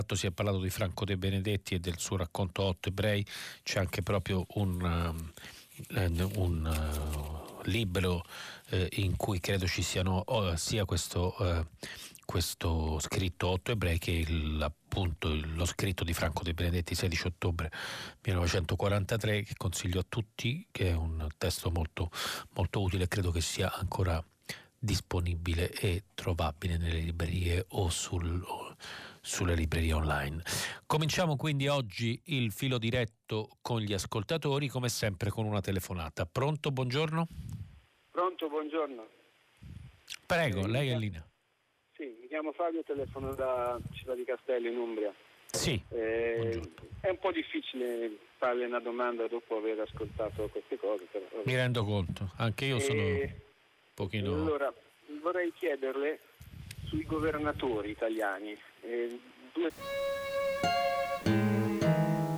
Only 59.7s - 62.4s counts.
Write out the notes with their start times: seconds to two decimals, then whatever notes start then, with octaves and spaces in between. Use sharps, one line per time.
59.81 C#5
60.63 F5
61.26 A2 G#3
61.81 D#3 E3